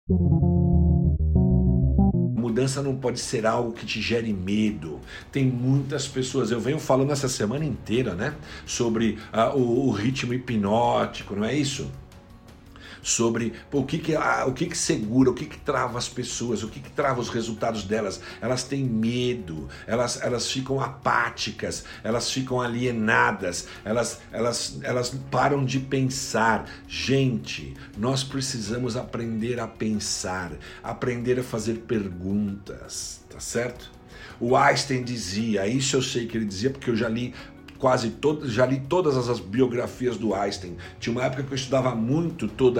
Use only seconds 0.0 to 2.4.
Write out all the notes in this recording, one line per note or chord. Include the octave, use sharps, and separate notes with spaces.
F2 F#3
C#3 F3
E3
F2 F3
C#3
D#2
C#3
D#2
D#2
C3 F#3
C#2
C3
C#2
B2 G3
B2 F3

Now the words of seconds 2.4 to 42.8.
mudança não pode ser algo que te gere medo. Tem muitas pessoas, eu venho falando essa semana inteira, né, sobre uh, o, o ritmo hipnótico, não é isso? Sobre pô, o, que, que, ah, o que, que segura, o que, que trava as pessoas, o que, que trava os resultados delas. Elas têm medo, elas, elas ficam apáticas, elas ficam alienadas, elas, elas, elas param de pensar. Gente, nós precisamos aprender a pensar, aprender a fazer perguntas, tá certo? O Einstein dizia, isso eu sei que ele dizia porque eu já li quase todas, já li todas as biografias do Einstein. Tinha uma época que eu estudava muito toda